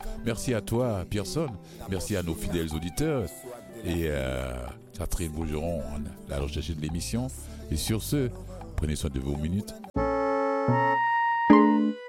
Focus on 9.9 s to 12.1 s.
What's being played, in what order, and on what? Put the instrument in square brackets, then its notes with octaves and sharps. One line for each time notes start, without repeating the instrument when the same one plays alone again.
[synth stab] A#1 [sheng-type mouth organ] C#4 A4
[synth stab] B2 [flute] A#5
[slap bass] A3 D4 [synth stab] G#4 C6 [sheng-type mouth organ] B4 B5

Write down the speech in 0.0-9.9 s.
merci à toi, Pearson, merci à nos fidèles auditeurs et euh, Catherine Bougeron, la recherche de l'émission. Et sur ce, prenez soin de vos minutes